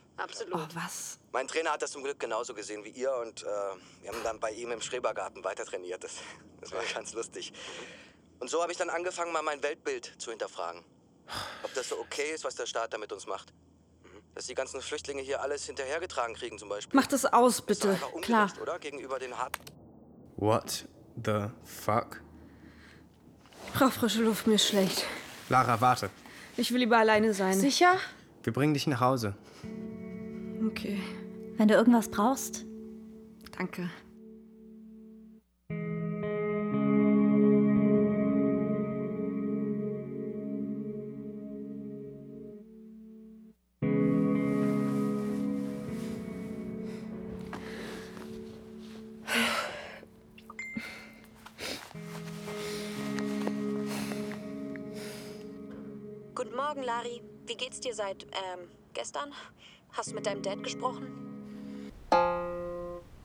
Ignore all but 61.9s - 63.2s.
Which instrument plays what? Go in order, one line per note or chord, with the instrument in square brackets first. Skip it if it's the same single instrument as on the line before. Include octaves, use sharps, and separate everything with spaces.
[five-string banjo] F3 G#5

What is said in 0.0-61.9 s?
absolut. Oh, was? Mein Trainer hat das zum Glück genauso gesehen wie ihr und äh, wir haben dann bei ihm im Schrebergarten weiter trainiert. Das, das war ganz lustig. Und so habe ich dann angefangen, mal mein Weltbild zu hinterfragen. Ob das so okay ist, was der Staat da mit uns macht. Mhm. Dass die ganzen Flüchtlinge hier alles hinterhergetragen kriegen zum Beispiel. Mach das aus, Das ist bitte. ungerecht, Klar. oder? Gegenüber den harten... What the fuck? Brauch frische Luft, mir ist schlecht. Lara, warte. Ich will lieber alleine sein. Sicher? Wir bringen dich nach Hause. Okay, Wenn du irgendwas brauchst, danke. Guten Morgen, Lari. Wie geht's dir seit, ähm, gestern? Hast du mit deinem Dad gesprochen?